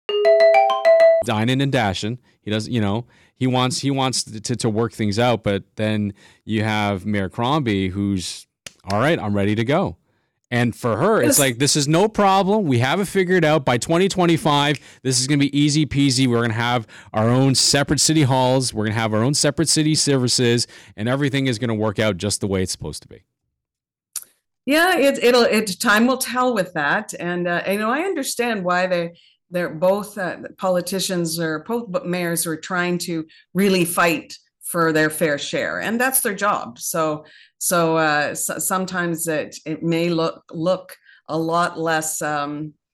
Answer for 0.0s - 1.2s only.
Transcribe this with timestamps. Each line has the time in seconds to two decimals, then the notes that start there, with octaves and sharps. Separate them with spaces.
0.09 G#4
0.25 E5
0.40 E5
0.54 G5
0.70 C6
0.85 E5
1.00 E5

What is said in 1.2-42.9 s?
it dining and dashing. He does, you know, he wants he wants to, to work things out, but then you have Mayor Crombie who's all right. I'm ready to go. And for her, it's like this is no problem. We have it figured out. By 2025, this is going to be easy peasy. We're going to have our own separate city halls. We're going to have our own separate city services, and everything is going to work out just the way it's supposed to be. Yeah, it, it'll it time will tell with that, and uh, you know I understand why they they're both uh, politicians or both mayors are trying to really fight for their fair share, and that's their job. So so, uh, so sometimes it it may look look a lot less um,